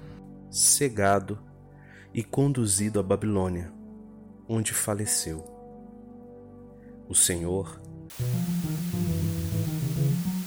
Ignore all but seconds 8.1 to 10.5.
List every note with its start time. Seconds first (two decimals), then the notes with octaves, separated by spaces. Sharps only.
8.19 B2
8.33 F3
8.48 F3
8.64 D#3
8.78 F3
8.93 G2 F3
9.07 F#2 E3
9.22 G2 E3
9.38 F#2
9.52 G#2 E3
9.67 D#3
9.81 C3 D#3
9.96 C#3 E3
10.10 F3
10.25 F#3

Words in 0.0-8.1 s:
cegado e conduzido à Babilônia, onde faleceu. O Senhor